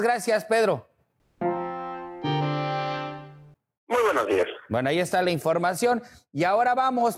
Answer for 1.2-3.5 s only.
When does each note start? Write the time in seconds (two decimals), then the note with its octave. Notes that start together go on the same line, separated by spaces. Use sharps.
1.41 F3 C4 F5 A#5
2.24 D3 G4 A#4 G5
2.41 C4 D4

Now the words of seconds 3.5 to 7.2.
Muy buenos días. Bueno, ahí está la información. Y ahora vamos,